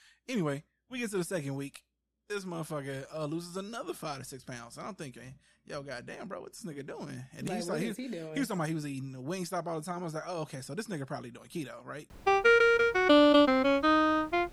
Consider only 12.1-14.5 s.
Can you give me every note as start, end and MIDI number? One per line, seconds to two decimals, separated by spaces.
12.27 12.39 67
12.45 12.58 70
12.60 12.78 70
12.79 12.89 70
12.95 13.06 66
13.09 13.30 62
13.34 13.44 62
13.47 13.61 60
13.64 13.77 61
13.83 14.23 63
14.33 14.44 65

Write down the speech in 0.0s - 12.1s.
anyway, we get to the second week, this motherfucker uh, loses another five to six pounds. And I'm thinking, yo, goddamn, bro, what this nigga doing? And like, he's like, he, he, doing? he was talking about he was eating a Wingstop all the time. I was like, oh, okay, so this nigga probably doing keto, right?